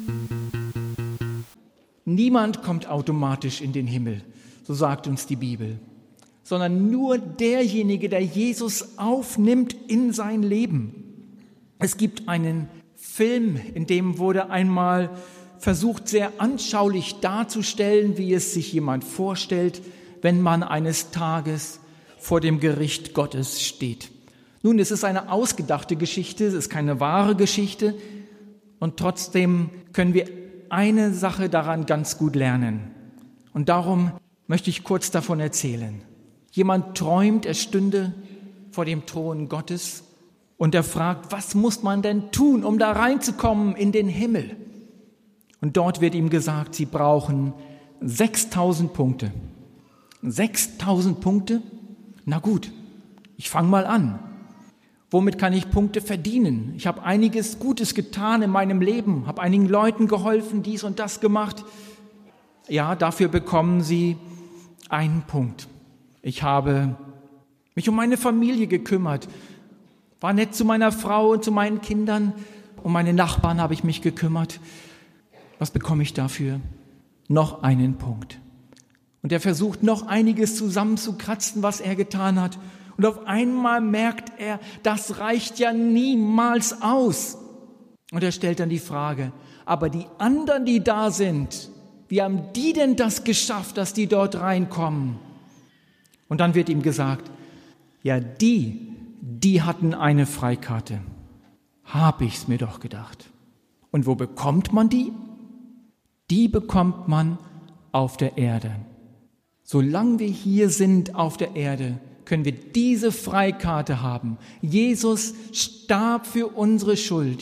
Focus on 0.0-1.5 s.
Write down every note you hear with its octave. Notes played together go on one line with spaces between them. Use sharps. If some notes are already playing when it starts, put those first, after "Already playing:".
Already playing: A3
A#2
A#2
A#2
A#2
A#2
A#2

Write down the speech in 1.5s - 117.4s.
Niemand kommt automatisch in den Himmel, so sagt uns die Bibel, sondern nur derjenige, der Jesus aufnimmt in sein Leben. Es gibt einen Film, in dem wurde einmal versucht sehr anschaulich darzustellen, wie es sich jemand vorstellt, wenn man eines Tages vor dem Gericht Gottes steht. Nun, es ist eine ausgedachte Geschichte, es ist keine wahre Geschichte und trotzdem können wir eine Sache daran ganz gut lernen. Und darum möchte ich kurz davon erzählen. Jemand träumt, er stünde vor dem Thron Gottes und er fragt, was muss man denn tun, um da reinzukommen in den Himmel? Und dort wird ihm gesagt, sie brauchen 6000 Punkte. 6000 Punkte? Na gut, ich fange mal an. Womit kann ich Punkte verdienen? Ich habe einiges Gutes getan in meinem Leben, habe einigen Leuten geholfen, dies und das gemacht. Ja, dafür bekommen sie einen Punkt. Ich habe mich um meine Familie gekümmert, war nett zu meiner Frau und zu meinen Kindern, um meine Nachbarn habe ich mich gekümmert. Was bekomme ich dafür? Noch einen Punkt. Und er versucht noch einiges zusammenzukratzen, was er getan hat. Und auf einmal merkt er, das reicht ja niemals aus. Und er stellt dann die Frage, aber die anderen, die da sind, wie haben die denn das geschafft, dass die dort reinkommen? Und dann wird ihm gesagt, ja, die, die hatten eine Freikarte. Hab ich's mir doch gedacht. Und wo bekommt man die? die bekommt man auf der Erde. Solange wir hier sind auf der Erde, können wir diese Freikarte haben. Jesus starb für unsere Schuld.